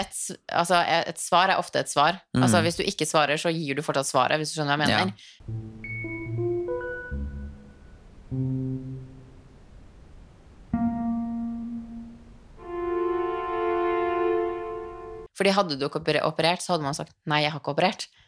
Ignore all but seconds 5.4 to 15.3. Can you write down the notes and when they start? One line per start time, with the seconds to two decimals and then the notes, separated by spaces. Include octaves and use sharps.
5.48 A2
5.84 C#7
6.04 E4
6.26 A#2
6.38 F4
6.68 B4
6.81 F#6
7.11 C#2
8.32 C3
10.74 A#3
12.59 F4 F#4 A4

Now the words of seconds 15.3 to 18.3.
Fordi hadde du ikke operert, så hadde man sagt nei, jeg har ikke operert.